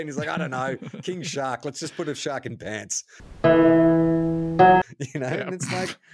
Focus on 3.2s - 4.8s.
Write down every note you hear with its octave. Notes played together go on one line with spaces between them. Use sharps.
E3
F#3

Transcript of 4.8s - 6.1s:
you know. Yeah. And it's like